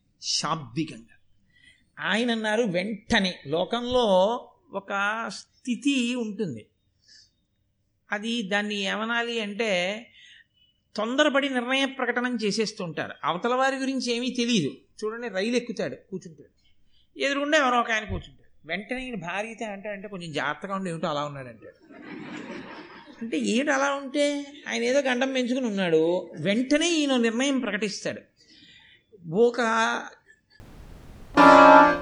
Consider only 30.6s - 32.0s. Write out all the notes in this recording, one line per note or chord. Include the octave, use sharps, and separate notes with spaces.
F2 C#4 D4 E4 F4 A#4